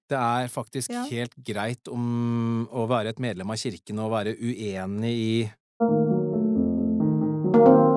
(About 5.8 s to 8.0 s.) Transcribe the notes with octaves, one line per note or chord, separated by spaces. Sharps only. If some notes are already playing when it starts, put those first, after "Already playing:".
Already playing: A3 A#3
D#3
F#3
A3
F2
A3
D#3
D#3
F#3
A#3
D#3 C4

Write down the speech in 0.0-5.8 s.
Det er faktisk ja. helt greit om å være et medlem av kirken og være uenig i